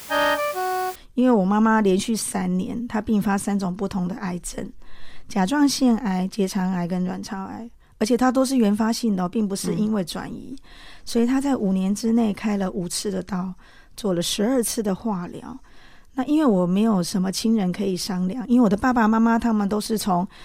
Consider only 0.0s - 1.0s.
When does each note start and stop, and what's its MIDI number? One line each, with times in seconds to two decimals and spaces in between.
0.11 0.34 62
0.11 0.34 75
0.11 0.34 80
0.11 0.34 82
0.11 0.34 91
0.37 0.51 74
0.55 0.89 66